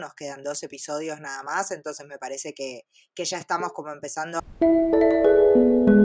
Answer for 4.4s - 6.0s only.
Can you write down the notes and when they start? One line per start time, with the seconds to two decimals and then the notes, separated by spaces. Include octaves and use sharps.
4.61 E4 E5
4.93 A4 D5
5.01 E5
5.11 D5
5.24 G#4 B4
5.55 B3
5.87 G#3 B4